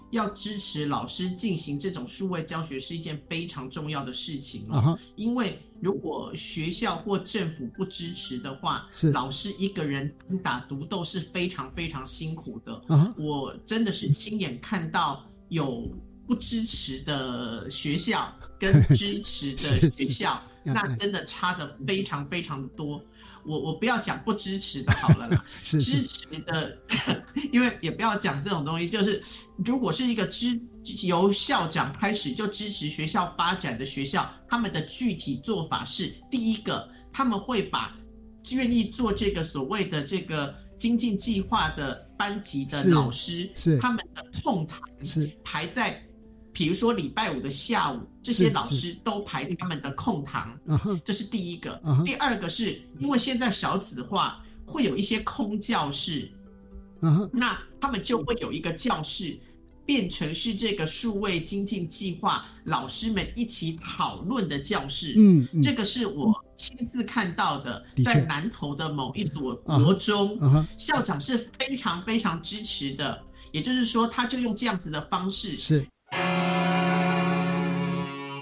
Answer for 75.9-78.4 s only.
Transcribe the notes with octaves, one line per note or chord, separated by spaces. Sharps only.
F2 C#3 F#3 F4 F#5